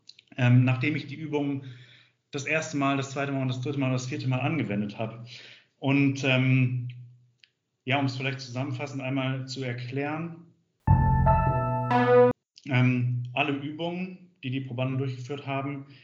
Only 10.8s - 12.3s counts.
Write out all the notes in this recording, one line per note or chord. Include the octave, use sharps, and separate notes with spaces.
F1 D2 A5
E5 A5 E6
B2
B3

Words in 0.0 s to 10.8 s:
ähm, nachdem ich die Übung das erste Mal, das zweite Mal und das dritte Mal und das vierte Mal angewendet habe. Und ähm, ja, um es vielleicht zusammenfassend einmal zu erklären,